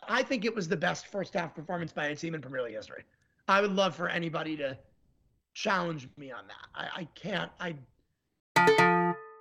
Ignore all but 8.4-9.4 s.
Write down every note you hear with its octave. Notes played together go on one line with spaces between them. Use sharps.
F3
A4
F3